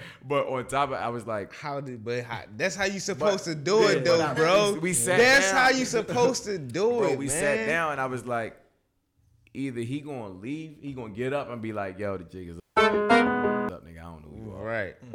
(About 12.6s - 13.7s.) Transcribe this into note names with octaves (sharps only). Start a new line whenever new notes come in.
G#3 A3 A4
G#3
A#3 B3 A#4
B3
G#3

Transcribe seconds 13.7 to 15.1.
up, nigga. I don't know who you are. Right. Mm-hmm.